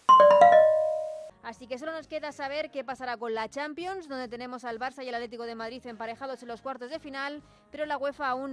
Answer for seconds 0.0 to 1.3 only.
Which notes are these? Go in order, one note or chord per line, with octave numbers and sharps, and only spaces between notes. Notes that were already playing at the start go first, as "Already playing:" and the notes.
C6
D5
B5
F5
D#5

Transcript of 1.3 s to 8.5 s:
Así que solo nos queda saber qué pasará con la Champions, donde tenemos al Barça y el Atlético de Madrid emparejados en los cuartos de final, pero la UEFA aún